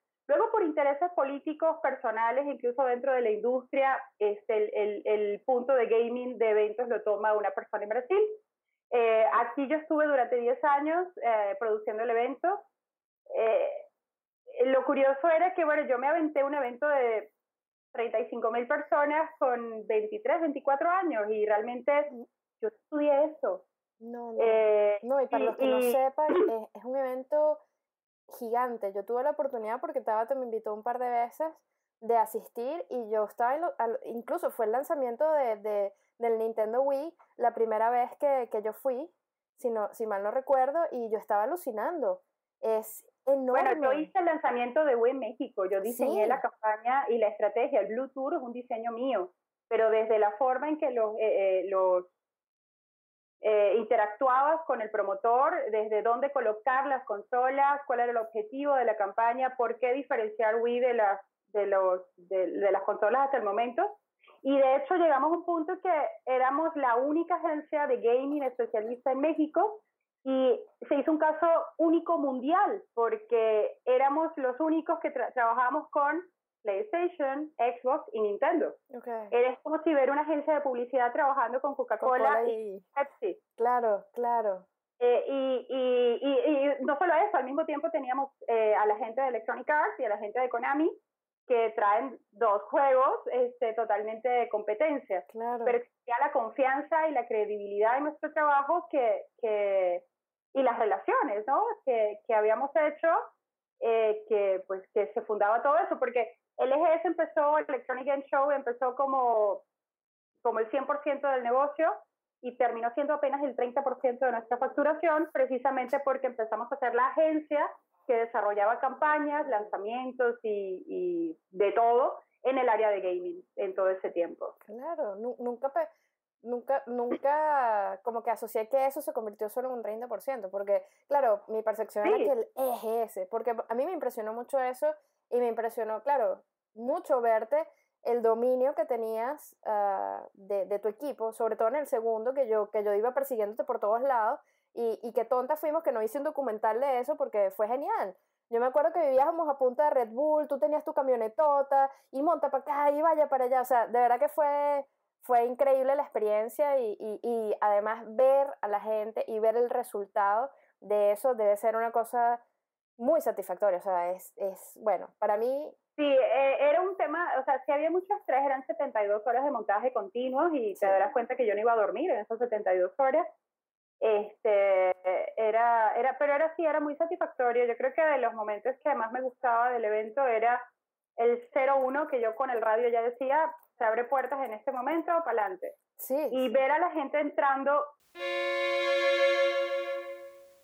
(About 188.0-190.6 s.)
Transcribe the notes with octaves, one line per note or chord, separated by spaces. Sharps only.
F4 C#5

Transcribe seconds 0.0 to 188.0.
Luego por intereses políticos, personales, incluso dentro de la industria, este, el, el, el punto de gaming de eventos lo toma una persona en Brasil, eh, aquí yo estuve durante 10 años eh, produciendo el evento. Eh, lo curioso era que, bueno, yo me aventé un evento de 35 mil personas con 23, 24 años y realmente yo estudié eso. No, no. no y para los que no sepan, es, un evento gigante. Yo tuve la oportunidad porque Tabata me invitó un par de veces de asistir y yo estaba, incluso fue el lanzamiento de del Nintendo Wii la primera vez que, que yo fui, si, no, si mal no recuerdo, y yo estaba alucinando. Es enorme. Bueno, yo hice el lanzamiento de Wii en México, yo diseñé la campaña y la estrategia, el Blue Tour es un diseño mío, pero desde la forma en que los, eh, eh, los eh, interactuabas con el promotor, desde dónde colocar las consolas, cuál era el objetivo de la campaña, por qué diferenciar Wii de las, de los, de, de las consolas hasta el momento, y de hecho llegamos a un punto que éramos la única agencia de gaming especialista en México y se hizo un caso único mundial porque éramos los únicos que trabajábamos con PlayStation, Xbox y Nintendo. Okay. Era como si ver una agencia de publicidad trabajando con Coca-Cola y... Pepsi. Claro, claro. Eh, y, y, y, no solo eso, al mismo tiempo teníamos eh, a la gente de Electronic Arts y a la gente de Konami que traen dos juegos este, totalmente de competencia. Claro. Pero existía la confianza y la credibilidad en nuestro trabajo que, que, y las relaciones ¿no? que, que habíamos hecho, eh, que, pues, que se fundaba todo eso, porque el EGS empezó, el Electronic Game Show empezó como, como el 100% del negocio y terminó siendo apenas el 30% de nuestra facturación, precisamente porque empezamos a hacer la agencia que desarrollaba campañas, lanzamientos y, y, de todo en el área de gaming en todo ese tiempo. Claro, nunca, nunca, nunca como que asocié que eso se convirtió solo en un 30%, porque claro, mi percepción era que el EGS, porque a mí me impresionó mucho eso y me impresionó, claro, mucho verte el dominio que tenías uh, de, de, tu equipo, sobre todo en el segundo, que yo, que yo iba persiguiéndote por todos lados y, y qué tonta fuimos que no hice un documental de eso porque fue genial. Yo me acuerdo que vivíamos a punta de Red Bull, tú tenías tu camionetota y monta para acá y vaya para allá. O sea, de verdad que fue, fue increíble la experiencia y, y, y además ver a la gente y ver el resultado de eso debe ser una cosa muy satisfactoria. O sea, es, es bueno, para mí... Sí, eh, era un tema, o sea, si había mucho estrés, eran 72 horas de montaje continuos y te darás cuenta que yo no iba a dormir en esas 72 horas este era era pero era sí era muy satisfactorio yo creo que de los momentos que más me gustaba del evento era el 01 que yo con el radio ya decía se abre puertas en este momento para adelante sí y ver a la gente entrando